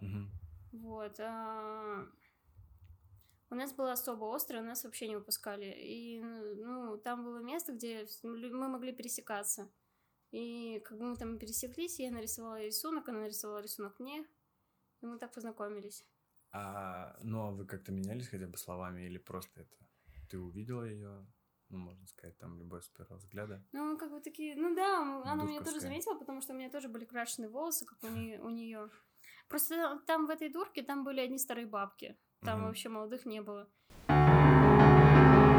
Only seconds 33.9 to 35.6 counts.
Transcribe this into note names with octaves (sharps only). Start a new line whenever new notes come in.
D2
E1
C3
G#3
D2
E1
C3
G#3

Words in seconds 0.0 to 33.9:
Мгм. Вот. а, У нас была особо острая, нас вообще не выпускали. И, ну, там было место, где мы могли пересекаться. И как бы мы там пересеклись, я нарисовала рисунок, она нарисовала рисунок мне, и мы так познакомились. А, ну, а вы как-то менялись хотя бы словами или просто это? Ты увидела ее, ну, можно сказать, там, любовь с первого взгляда? Ну, как бы такие, ну да, она меня тоже Дурковская. заметила, потому что у меня тоже были крашеные волосы, как у нее. У нее. Просто там в этой дурке там были одни старые бабки. Там Мгм. вообще молодых не было.